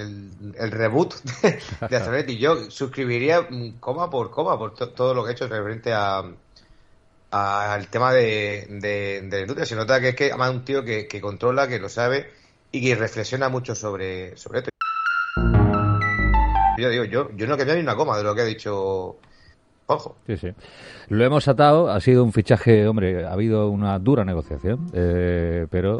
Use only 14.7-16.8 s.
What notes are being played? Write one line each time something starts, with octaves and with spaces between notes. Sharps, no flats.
E6
F6
A#1
G#2
E6
B6
G#1
A5
G5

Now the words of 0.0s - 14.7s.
el, reboot de, de Azaretti. Yo suscribiría mm, coma por coma por to- todo lo que he hecho referente a al tema de, de, de la industria. Se nota que es que además un tío que, que controla, que lo sabe y que reflexiona mucho sobre, sobre esto.